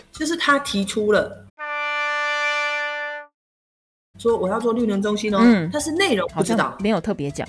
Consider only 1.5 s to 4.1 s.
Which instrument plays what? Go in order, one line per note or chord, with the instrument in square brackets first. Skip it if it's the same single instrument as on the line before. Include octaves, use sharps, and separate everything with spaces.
[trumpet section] D4 D5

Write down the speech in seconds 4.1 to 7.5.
说我要做绿能中心哦，但是内容不知道，没有特别讲。